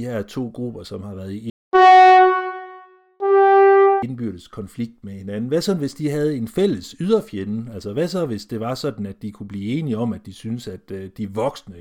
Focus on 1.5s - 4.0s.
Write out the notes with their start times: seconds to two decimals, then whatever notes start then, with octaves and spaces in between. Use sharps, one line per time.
1.74 F#4
3.22 G4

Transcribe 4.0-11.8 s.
indbyrdes konflikt med hinanden, hvad så hvis de havde en fælles yderfjende? Altså hvad så hvis det var sådan, at de kunne blive enige om, at de synes, at øh, de voksne